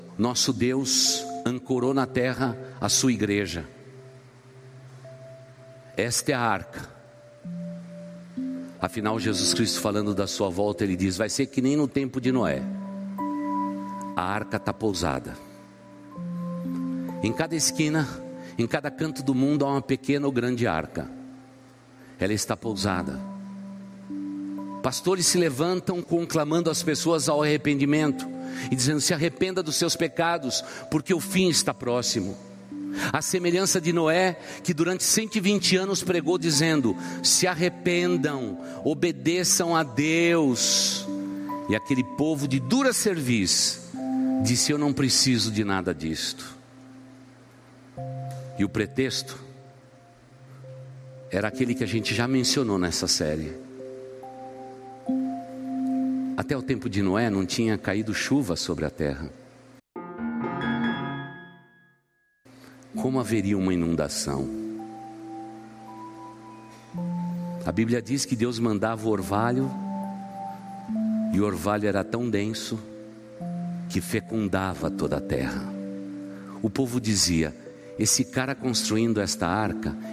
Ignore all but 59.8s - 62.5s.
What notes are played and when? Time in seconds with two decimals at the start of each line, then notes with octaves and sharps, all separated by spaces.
59.96 F3
60.18 D#2
60.40 C#3 F3
60.61 D#2 G#6
60.83 C#3 G#6
60.88 F3